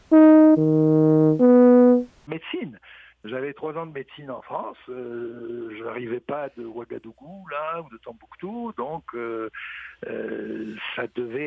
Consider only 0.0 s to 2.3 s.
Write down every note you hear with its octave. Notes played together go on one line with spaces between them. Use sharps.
D#4
D#3
B3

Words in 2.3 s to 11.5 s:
médecine. J'avais trois ans de médecine en France, euh, je n'arrivais pas de Ouagadougou là ou de Tombouctou, donc euh, euh, ça devait